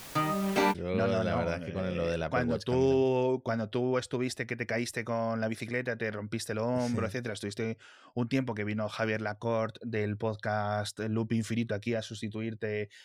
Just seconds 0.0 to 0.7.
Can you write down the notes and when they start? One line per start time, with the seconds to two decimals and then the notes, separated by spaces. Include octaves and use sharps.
0.15 D#3 G3
0.56 G3 A#3 D4 G4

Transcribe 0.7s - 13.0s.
Luego, no, no, la verdad es que con lo de la cuando tú, cuando tú estuviste que te caíste con la bicicleta, te rompiste el hombro, etcétera, estuviste un tiempo que vino Javier Lacorte del podcast Loop Infinito aquí a sustituirte,